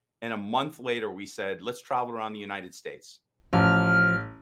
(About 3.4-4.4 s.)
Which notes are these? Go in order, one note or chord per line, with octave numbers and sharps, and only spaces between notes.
A1 F3 F6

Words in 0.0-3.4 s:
and a month later we said, "Let's travel around the United States."